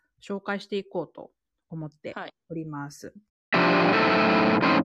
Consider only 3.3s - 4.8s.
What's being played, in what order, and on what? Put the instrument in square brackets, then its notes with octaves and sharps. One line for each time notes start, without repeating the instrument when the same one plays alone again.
[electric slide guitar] F3 D4 F4 G4 E5
F#2 A2 D#4 A4 C5 E5
F2 A2 C#4 D#4 C5